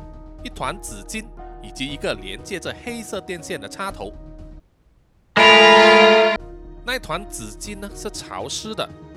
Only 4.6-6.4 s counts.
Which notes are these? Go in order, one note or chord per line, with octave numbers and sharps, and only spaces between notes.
G#3 A3 F4 A#4 A#5 B5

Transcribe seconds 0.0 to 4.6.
一团纸巾。以及一个连接着黑色电线的插头，